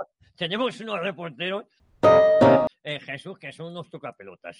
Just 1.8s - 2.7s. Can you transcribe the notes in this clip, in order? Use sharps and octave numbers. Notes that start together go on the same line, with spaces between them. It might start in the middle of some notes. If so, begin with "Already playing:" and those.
F2 C3 G3 D#5
C3 D#3 A#3 C#4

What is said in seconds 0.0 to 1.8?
tenemos unos reporteros,